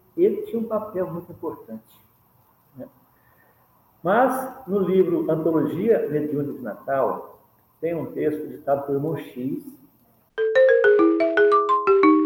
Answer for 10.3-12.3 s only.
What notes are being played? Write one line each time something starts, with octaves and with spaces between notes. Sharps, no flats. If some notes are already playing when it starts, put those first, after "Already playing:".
A4
C5
A#4
G#4
E4
E5
G#4
D6
C6
G4
D#4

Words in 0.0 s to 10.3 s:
ele tinha um papel muito importante. Né? Mas no livro Antologia Mediúnica de Natal, tem um texto ditado por irmão X,